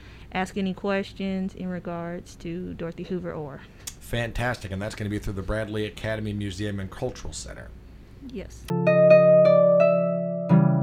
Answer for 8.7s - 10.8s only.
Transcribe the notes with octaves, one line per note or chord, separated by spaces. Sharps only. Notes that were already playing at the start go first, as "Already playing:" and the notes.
Already playing: C#3 F3 A4
D#5
D#5
D5
E5
C#3 E3 G3